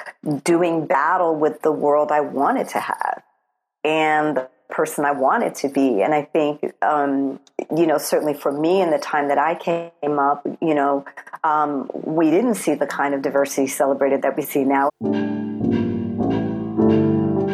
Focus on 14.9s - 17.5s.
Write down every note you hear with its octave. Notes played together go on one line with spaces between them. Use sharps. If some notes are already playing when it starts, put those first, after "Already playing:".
A2 G3 D4
A1 G2 F3 A#3
A1 A2 G3
G2 D3 A3 E4
G3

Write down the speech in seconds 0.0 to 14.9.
doing battle with the world I wanted to have. And person I wanted to be. And I think, um, you know, certainly for me in the time that I came up, you know, um, we didn't see the kind of diversity celebrated that we see now.